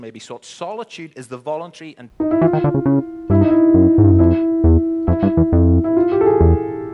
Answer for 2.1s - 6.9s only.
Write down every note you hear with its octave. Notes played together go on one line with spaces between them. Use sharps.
D#4
E4
E3 F4
D#3
D3
C#3
C#3
G2 E4
D#4
E4
F#2
G#2
G2
F#2
F2 E4
E2
F2 E4
G2
E2
F2
E4
F4
G4
A4
G#4
E2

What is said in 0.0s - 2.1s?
may be sought. Solitude is the voluntary and